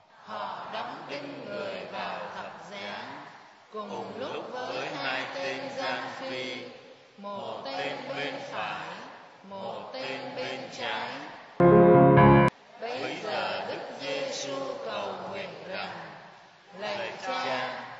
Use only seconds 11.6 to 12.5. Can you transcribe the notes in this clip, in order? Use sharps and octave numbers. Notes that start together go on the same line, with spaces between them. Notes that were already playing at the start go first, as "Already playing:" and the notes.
Already playing: C#2 C#3 F3
G#3
C#3
C#2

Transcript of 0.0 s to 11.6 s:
họ đóng đinh người vào thập giá cùng lúc với hai tên gian phi một tên bên phải một tên bên trái